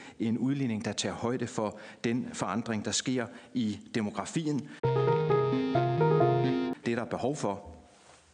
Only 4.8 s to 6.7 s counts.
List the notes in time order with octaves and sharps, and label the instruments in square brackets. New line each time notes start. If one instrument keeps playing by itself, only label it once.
[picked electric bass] C3 [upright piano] A#4
[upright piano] G#4
[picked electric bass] D#3 [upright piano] A#4
[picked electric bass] C3 [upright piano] G#4
[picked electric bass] C4
[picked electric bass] C3 [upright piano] F4
[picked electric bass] D#3 [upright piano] A#4
[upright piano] G#4
[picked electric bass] C3 [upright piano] F4
[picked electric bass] C4